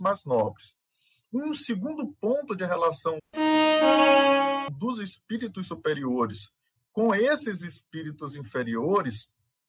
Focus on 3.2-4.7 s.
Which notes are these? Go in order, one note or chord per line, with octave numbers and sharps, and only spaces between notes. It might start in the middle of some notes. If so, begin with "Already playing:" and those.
D#4
C#4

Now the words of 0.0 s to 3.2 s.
mais nobres. Um segundo ponto de relação